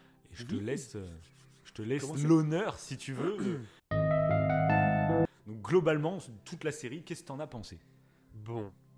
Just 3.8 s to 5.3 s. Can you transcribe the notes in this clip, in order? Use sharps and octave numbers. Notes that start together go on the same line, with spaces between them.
G#1 D#5
E5
G#1 F5
F#5
G#2 A5
E3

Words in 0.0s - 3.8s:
Et je te laisse, euh, je te laisse l'honneur si tu veux.